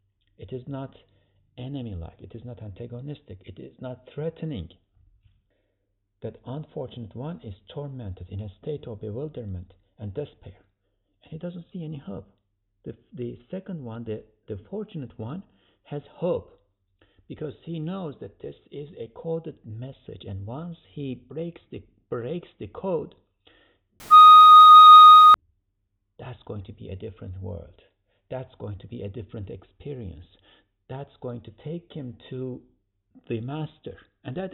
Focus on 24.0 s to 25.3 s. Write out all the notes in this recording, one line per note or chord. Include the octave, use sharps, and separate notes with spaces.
D#6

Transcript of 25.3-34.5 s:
that's going to be a different world. That's going to be a different experience. That's going to take him to the master, and that